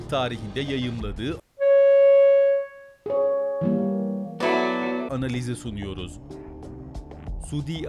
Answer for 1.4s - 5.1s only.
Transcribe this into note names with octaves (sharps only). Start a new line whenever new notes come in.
C#5
G#4 C#5
E3 G3 A#3
F#3 B3 E4 A4 D5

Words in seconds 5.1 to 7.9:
analizi sunuyoruz. Suudi